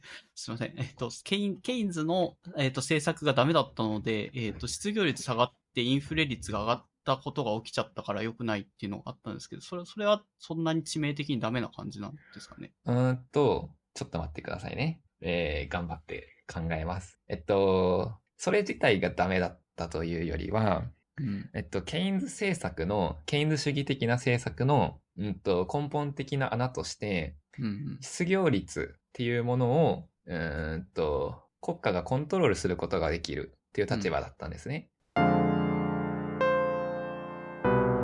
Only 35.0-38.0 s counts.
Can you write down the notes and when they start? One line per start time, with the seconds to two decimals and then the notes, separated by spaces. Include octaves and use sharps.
35.16 F2 D3 F3 G#3 F5
36.41 C5
37.64 C2 B2 G3 B4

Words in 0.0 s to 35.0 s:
すいません。えっと、ケイン、ケインズの、えっと、政策がダメだったので、えっと、失業率下がってインフレ率が上がってたことが起きちゃったから良くないっていうのがあったんですけど、それ、それはそんなに致命的にダメな感じなんですかね？うーんと、ちょっと待ってくださいね。えー、頑張って考えます。えっと、それ自体がダメだったというよりは、うん。えっと、ケインズ政策の、ケインズ主義的な政策の、うんと、根本的な穴として、うん。失業率っていうものを、うーんと、国家がコントロールすることができるっていう立場だったんですね。